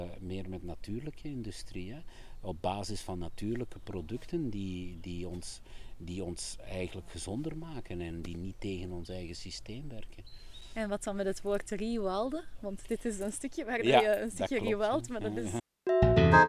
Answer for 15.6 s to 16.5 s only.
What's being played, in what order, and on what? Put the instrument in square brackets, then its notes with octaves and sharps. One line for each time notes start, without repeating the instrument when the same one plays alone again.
[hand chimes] F#4 E5
[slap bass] A#1
[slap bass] E2 G2 C3 [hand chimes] A4
[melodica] D#4 G#4 C5